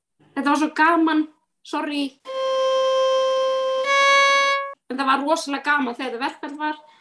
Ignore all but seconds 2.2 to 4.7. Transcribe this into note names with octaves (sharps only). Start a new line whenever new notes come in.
C5
C#5